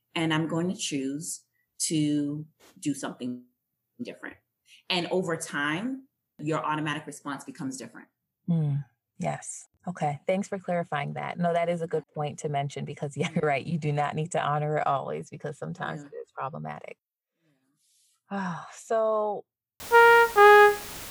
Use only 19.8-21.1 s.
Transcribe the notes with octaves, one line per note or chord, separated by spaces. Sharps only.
A#4
G#4